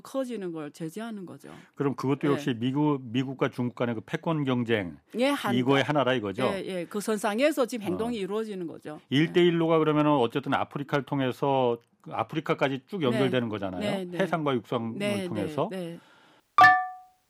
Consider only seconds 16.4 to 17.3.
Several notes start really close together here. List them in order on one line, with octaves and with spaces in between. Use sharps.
D6 F#5 A6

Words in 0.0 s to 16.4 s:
커지는 걸 제재하는 거죠. 그럼 그것도 역시 예. 미국, 미국과 중국 간의 그 패권 경쟁. 예, 한, 이거의 하나라 이거죠? 예, 예. 그 선상에서 지금 행동이 어. 이루어지는 거죠. 1대 1로가 그러면은 어쨌든 아프리카를 통해서 그 아프리카까지 쭉 연결되는 네. 거잖아요. 네, 네. 해상과 육상을 네, 통해서. 네,